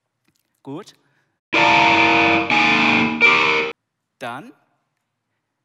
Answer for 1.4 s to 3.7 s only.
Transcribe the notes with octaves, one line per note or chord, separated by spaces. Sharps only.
E4 A#4 D5 F5 A5 A#5
A#3 D#4 A4 G#5
G4 A#4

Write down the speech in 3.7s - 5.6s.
dann